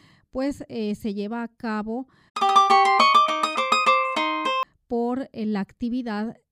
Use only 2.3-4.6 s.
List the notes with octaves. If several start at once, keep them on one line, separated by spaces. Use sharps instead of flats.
D#6
G4 D6
D#6
D6
G4 C#6
C6
D#5 C#6
D6
D#4 D6
D#6
C5 D6
D#6
C5 D6
D#4 C6
C5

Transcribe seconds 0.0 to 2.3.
pues eh, se lleva a cabo